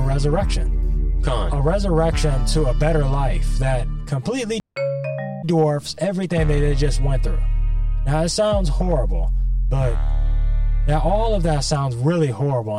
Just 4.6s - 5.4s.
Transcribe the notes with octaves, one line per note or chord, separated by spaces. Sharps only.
C#3 C#5
D#5
G3